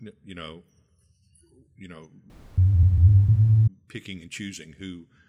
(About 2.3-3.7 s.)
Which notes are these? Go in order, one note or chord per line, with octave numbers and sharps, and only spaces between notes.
F#2
G2
F2
F#2
F2
G#2
G2
A2